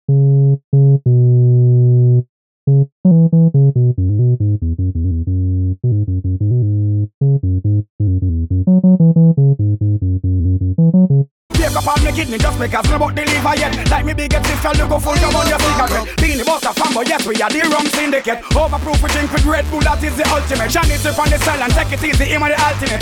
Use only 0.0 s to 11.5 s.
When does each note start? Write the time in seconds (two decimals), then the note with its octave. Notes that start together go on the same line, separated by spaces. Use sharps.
0.08 C#3
0.73 C#3
1.06 B2
2.67 C#3
3.05 F#3
3.11 E3
3.32 E3
3.54 C#3
3.76 B2
3.98 F#2
4.09 G#2
4.19 B2
4.40 G#2
4.62 E2
4.78 F#2
4.95 E2
5.04 F#2
5.11 E2
5.27 F#2
5.84 B2
5.92 G#2
6.08 F#2
6.24 F#2
6.40 G#2
6.51 B2
6.62 G#2
7.21 C#3
7.43 F#2
7.64 G#2
8.00 G#2
8.07 F#2
8.22 F#2
8.29 E2
8.50 F#2
8.67 F#3
8.84 F#3
9.00 E3
9.16 E3
9.37 C#3
9.59 G#2
9.81 G#2
10.02 F#2
10.24 F#2
10.40 E2
10.45 F#2
10.61 F#2
10.78 E3
10.94 F#3
11.10 C#3